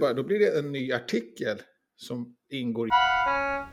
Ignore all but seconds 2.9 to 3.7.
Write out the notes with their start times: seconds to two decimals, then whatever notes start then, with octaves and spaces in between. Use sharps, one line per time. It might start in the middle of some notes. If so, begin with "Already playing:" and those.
2.91 F5 F#5 B5
3.26 C#4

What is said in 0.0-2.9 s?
bara, då blir det en ny artikel som ingår